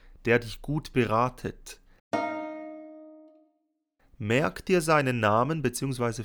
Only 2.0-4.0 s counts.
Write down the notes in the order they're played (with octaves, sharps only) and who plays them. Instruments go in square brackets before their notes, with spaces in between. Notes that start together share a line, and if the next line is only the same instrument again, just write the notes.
[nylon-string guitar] D#4 [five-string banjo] F5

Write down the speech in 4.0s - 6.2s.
merk dir seinen Namen bzw.